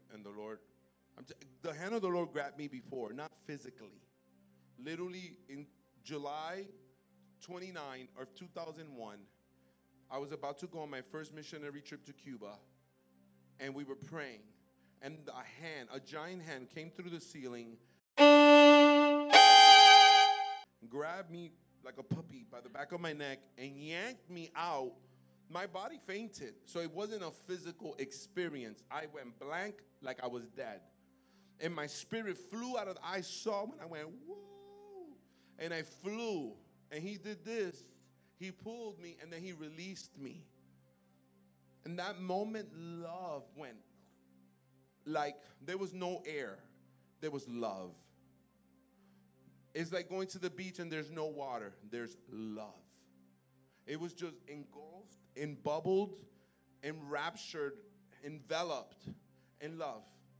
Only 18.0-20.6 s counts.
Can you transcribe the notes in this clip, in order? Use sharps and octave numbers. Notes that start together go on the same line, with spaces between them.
D4
G#4 G5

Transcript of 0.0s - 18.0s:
and the Lord, t- the hand of the Lord grabbed me before, not physically. Literally in July 29 of 2001, I was about to go on my first missionary trip to Cuba, and we were praying. And a hand, a giant hand, came through the ceiling,